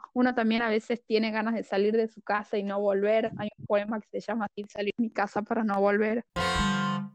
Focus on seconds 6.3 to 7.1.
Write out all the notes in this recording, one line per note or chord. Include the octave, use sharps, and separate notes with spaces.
F2 F3 A3 B3
D3 G3